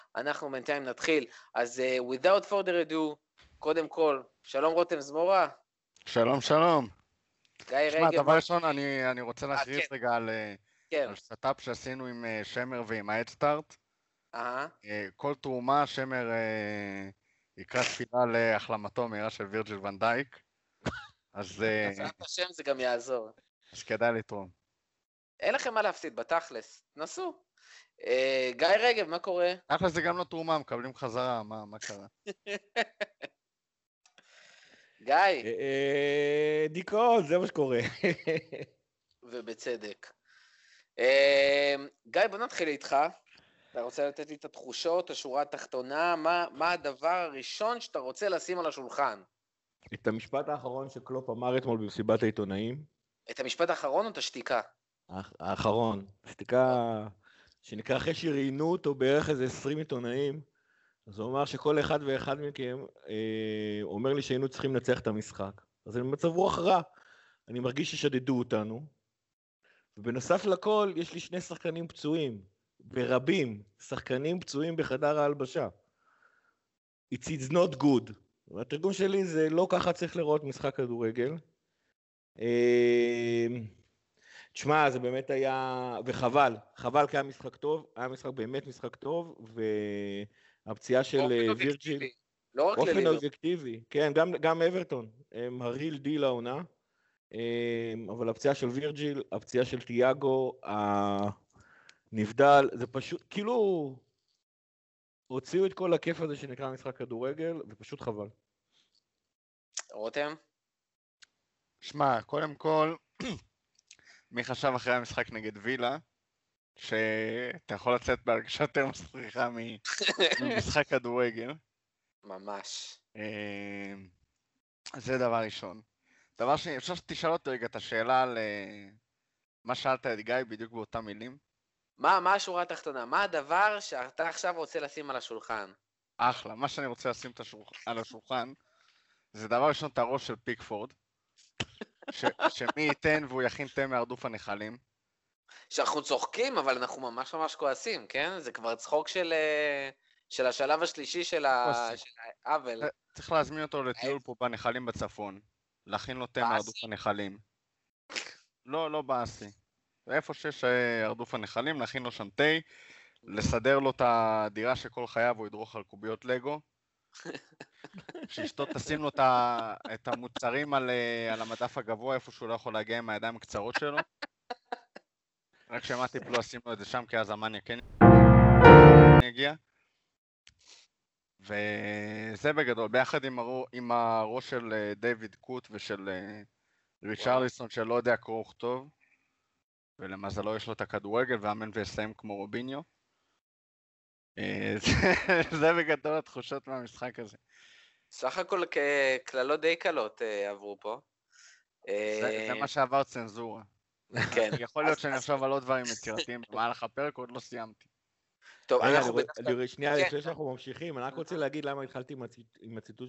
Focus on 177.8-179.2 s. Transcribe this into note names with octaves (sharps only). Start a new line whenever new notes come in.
C2 A#2 F3
B4
D#2 D3 F3 A#4 C5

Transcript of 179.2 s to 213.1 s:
יגיע. וזה בגדול, ביחד עם, הרו, עם הראש של אה, דיוויד קוט ושל, אה, ריצ'רליסון שלא יודע קרוא וכתוב, ולמזלו יש לו את הכדורגל ואמן ויסיים כמו רוביניו. זה בגדול התחושות מהמשחק הזה. סך הכל קללות די קלות אה, עברו פה. זה אה, זה מה שעבר צנזורה. כן. יכול להיות שאני אחשוב על עוד דברים יצירתיים במהלך הפרק, עוד לא סיימתי. טוב, אנחנו שנייה, כן. לפני שאנחנו ממשיכים, אני רק רוצה להגיד למה התחלתי עם הציטוט